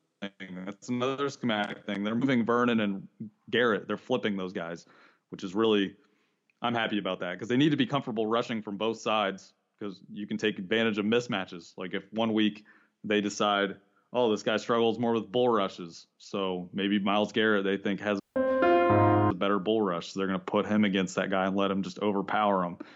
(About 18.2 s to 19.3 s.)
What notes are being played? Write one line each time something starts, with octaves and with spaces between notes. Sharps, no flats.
C4
F4
G#2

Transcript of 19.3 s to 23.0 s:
a better bull rush, so they're going to put him against that guy and let him just overpower him.